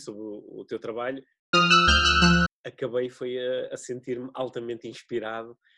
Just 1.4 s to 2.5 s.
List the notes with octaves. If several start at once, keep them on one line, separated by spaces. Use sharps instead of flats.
F3 D#6 F6
E6 F#6
D2 F6 G6
E6 F#6
F3 E6 F#6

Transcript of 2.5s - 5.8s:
Acabei foi a, a sentir-me altamente inspirado